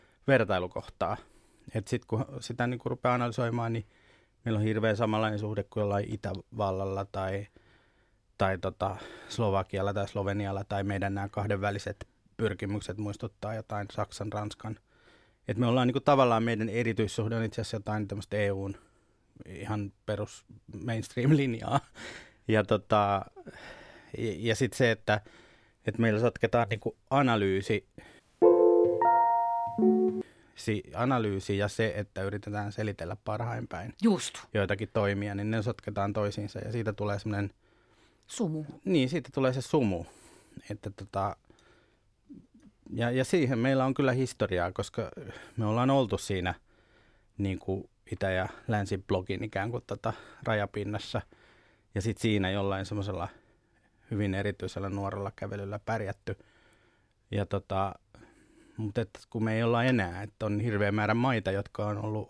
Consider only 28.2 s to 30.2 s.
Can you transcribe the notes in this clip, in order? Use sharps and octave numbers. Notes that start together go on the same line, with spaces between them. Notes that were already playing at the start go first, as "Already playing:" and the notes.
F4 A4 B4 C5
F5 A#5
A3 F#4